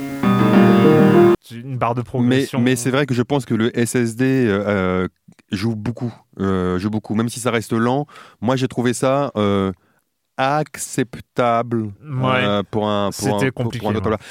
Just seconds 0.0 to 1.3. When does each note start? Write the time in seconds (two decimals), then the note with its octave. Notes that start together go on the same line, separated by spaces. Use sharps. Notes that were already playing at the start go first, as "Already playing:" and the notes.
Already playing: C#3
0.09 C#4
0.23 B2 G3
0.38 A2 D#4
0.53 A#2 G3
0.68 A#3
0.84 D#3
0.98 G3
1.14 F4